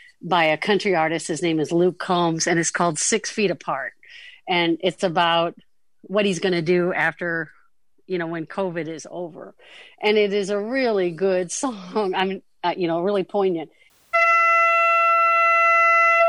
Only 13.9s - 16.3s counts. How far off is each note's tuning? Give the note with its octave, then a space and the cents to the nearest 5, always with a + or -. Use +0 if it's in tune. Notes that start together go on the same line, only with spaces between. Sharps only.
E5 +35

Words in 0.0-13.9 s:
by a country artist. His name is Luke Combs, and it's called Six Feet Apart. And it's about what he's going to do after, you know, when COVID is over. And it is a really good song. I mean, uh, you know, really poignant.